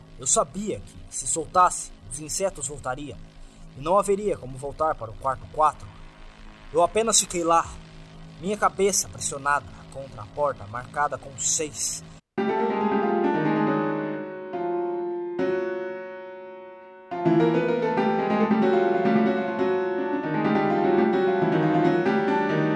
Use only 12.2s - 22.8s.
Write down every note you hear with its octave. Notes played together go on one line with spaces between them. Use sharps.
G3 G4
A3 A4
A#3 A#4
G#3 G#4
G#3 G#4
G3 G4
F3 F4
D4
D#3 D#4
G#3 G#4
G#3 G#4
F#3 F#4
F3 F4
F#3 F#4
F3 F4
E3 E4
A#3 A#4
B3 B4
A#3 A#4
A3 A4
G3 G4
G#3 G#4
G#3 G#4
A3 A4
G3 G4
F#3 F#4
F3 F4
F3 F4
G3 G4
G3 G4
F#3 F#4
F3 F4
F3 F4
F#3 F#4
D4
D4
D#3 D#4
G#3 G#4
G3 G4
G3 G4
F3 F4
F#3 F#4
G3 G4
F#3 F#4
F3 F4
E3 E4
D#3 D#4
F3 F4
F3 F4
F#3 F#4
G3 G4
D4
D#3 D#4